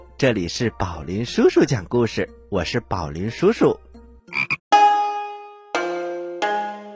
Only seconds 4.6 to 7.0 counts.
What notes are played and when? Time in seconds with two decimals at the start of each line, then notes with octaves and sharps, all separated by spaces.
4.72 G#4
5.75 F3
6.42 G#3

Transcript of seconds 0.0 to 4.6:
这里是宝林叔叔讲故事，我是宝林叔叔。